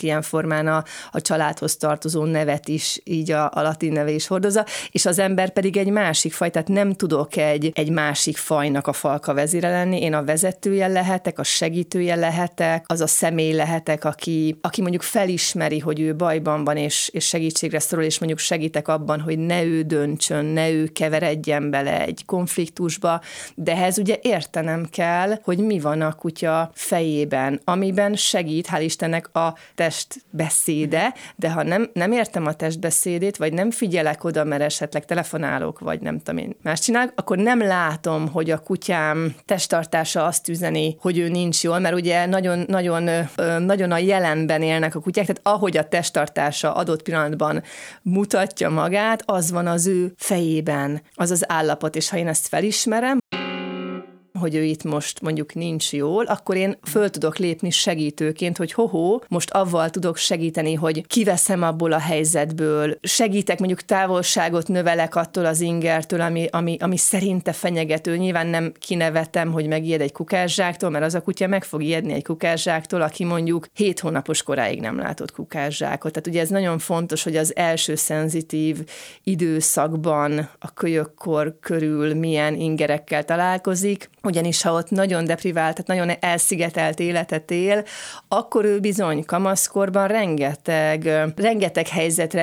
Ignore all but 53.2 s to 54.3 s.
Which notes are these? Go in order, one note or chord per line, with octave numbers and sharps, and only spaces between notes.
F#3 C4 C#4 F4 G4 G#4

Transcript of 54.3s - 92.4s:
hogy ő itt most mondjuk nincs jól, akkor én föl tudok lépni segítőként, hogy hogy hoho, most avval tudok segíteni, hogy kiveszem abból a helyzetből, segítek, mondjuk távolságot növelek attól az ingertől, ami, ami, ami szerinte fenyegető. Nyilván nem kinevetem, hogy megijed egy kukászsáktól, mert az a kutya meg fog ijedni egy kukászsáktól, aki mondjuk 7 hónapos koráig nem látott kukászsákot. Tehát ugye ez nagyon fontos, hogy az első szenzitív időszakban a kölyökkor körül milyen ingerekkel találkozik, ugyanis ha ott nagyon deprivált, tehát nagyon elszigetelt életet él, akkor ő bizony kamaszkorban rengeteg, rengeteg helyzetre